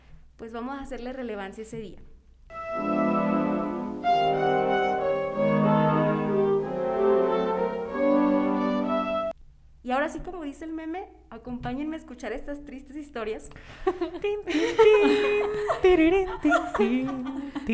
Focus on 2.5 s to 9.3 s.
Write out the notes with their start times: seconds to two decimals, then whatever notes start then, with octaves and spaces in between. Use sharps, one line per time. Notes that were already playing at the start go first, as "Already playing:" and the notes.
Already playing: E5
2.76 F3 G#3 B3 D4
4.04 D#3 G3 C4 F5
4.36 F#5
4.68 F#5
5.01 C#5
5.33 D#3 G#3 B3 C#5
5.65 A4
5.98 G#4
6.30 G4
6.61 F#3 A3 C4 G#4
6.94 G4
7.26 A4
7.58 A#4
7.90 G3 B3 D4 C#5
8.55 D5
8.87 E5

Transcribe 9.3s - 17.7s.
Y ahora sí, como dice el meme, acompáñenme a escuchar estas tristes historias.